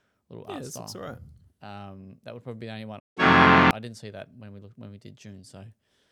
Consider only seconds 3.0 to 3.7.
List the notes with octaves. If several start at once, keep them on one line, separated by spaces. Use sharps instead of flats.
F2 C3 D#3 F#3 A3 C#5